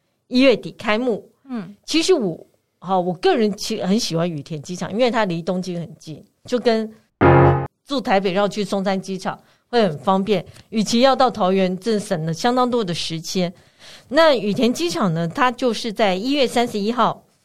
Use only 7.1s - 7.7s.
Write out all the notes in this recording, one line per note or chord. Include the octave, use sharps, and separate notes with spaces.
F#1 F2 C#3 F3